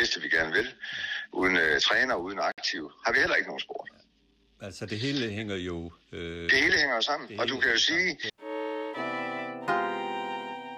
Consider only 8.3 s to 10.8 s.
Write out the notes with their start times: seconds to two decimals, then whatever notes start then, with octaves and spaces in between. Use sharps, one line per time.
8.42 D#4 A4 C#5
8.96 C3 E3 B3 D5 E5 B5
9.68 G#3 F4 G4 G5 A#5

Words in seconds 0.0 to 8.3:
heste, vi gerne vil. Uden øh, træner, uden aktiv, har vi heller ikke nogen sport. Altså, det hele hænger jo... Øh, Det hele hænger sammen. Det Og du kan jo sige,